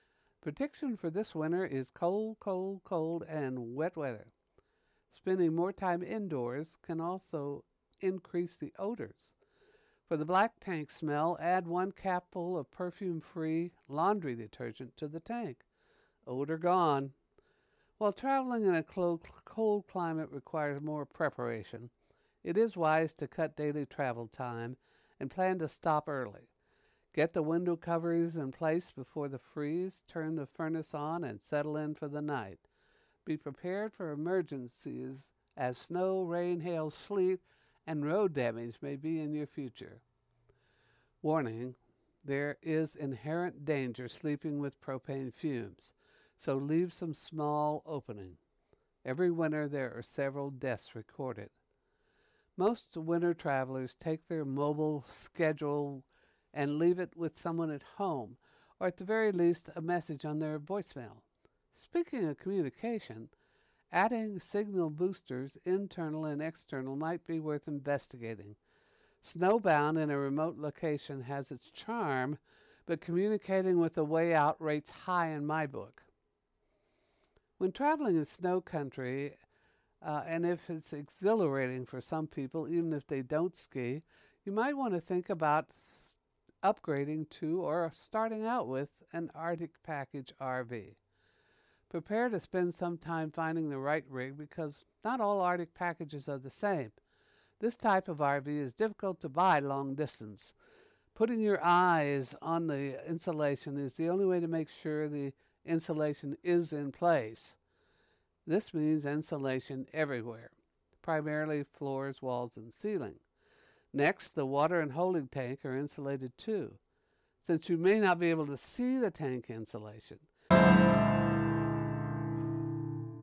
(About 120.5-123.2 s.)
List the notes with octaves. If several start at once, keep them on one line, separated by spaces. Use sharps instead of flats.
C#2 A#2 D3 F#3 E4 C5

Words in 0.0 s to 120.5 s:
Prediction for this winter is cold, cold, cold, and wet weather. Spending more time indoors can also increase the odors. For the black tank smell, add one capful of perfume free laundry detergent to the tank. Odor gone. While traveling in a cold climate requires more preparation, it is wise to cut daily travel time and plan to stop early. Get the window covers in place before the freeze, turn the furnace on, and settle in for the night. Be prepared for emergencies as snow, rain, hail, sleet, and road damage may be in your future. Warning there is inherent danger sleeping with propane fumes, so leave some small opening. Every winter there are several deaths recorded. Most winter travelers take their mobile schedule and leave it with someone at home, or at the very least, a message on their voicemail. Speaking of communication, adding signal boosters, internal and external, might be worth investigating. Snowbound in a remote location has its charm, but communicating with a way out rates high in my book. When traveling in snow country, uh, and if it's exhilarating for some people, even if they don't ski, you might want to think about upgrading to or starting out with an Arctic Package RV. Prepare to spend some time finding the right rig because not all Arctic packages are the same. This type of RV is difficult to buy long distance. Putting your eyes on the insulation is the only way to make sure the insulation is in place. This means insulation everywhere, primarily floors, walls, and ceiling. Next, the water and holding tank are insulated too. Since you may not be able to see the tank insulation,